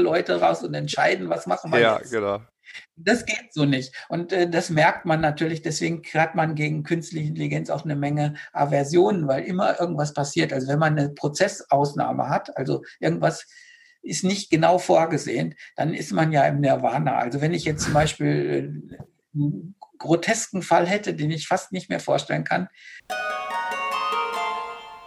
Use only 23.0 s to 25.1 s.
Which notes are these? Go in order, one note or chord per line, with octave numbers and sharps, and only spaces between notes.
D#5 F#5
C#5
F#5 A#5
C#5
A5 C6 D#6
A#4
F5 A5 C6